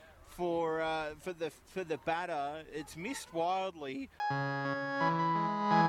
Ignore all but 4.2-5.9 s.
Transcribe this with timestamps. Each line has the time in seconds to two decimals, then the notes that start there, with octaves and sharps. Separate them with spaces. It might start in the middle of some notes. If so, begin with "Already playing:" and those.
Already playing: G#5
4.30 C#3
4.65 C#4
5.00 E3 B5
5.19 B5
5.35 G#3
5.71 E3 G#5